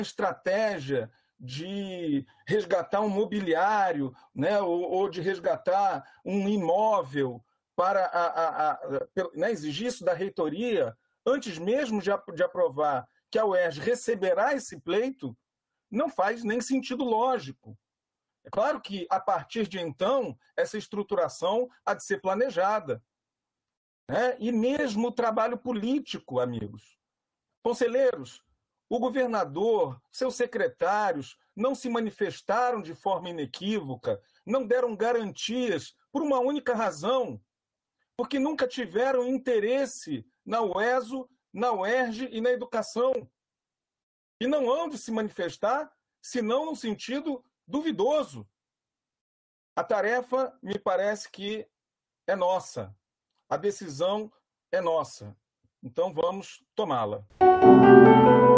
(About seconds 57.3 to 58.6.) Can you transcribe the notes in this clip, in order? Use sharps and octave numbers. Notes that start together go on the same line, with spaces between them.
F#4
C2 B2 A3 F#4
G4
A4
B4